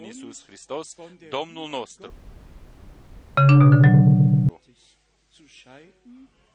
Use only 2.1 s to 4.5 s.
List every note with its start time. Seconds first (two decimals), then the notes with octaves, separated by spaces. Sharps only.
3.37 C#3
3.49 D4
3.61 B2
3.72 D3
3.84 F#3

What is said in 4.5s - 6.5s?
Gottes zu scheiden,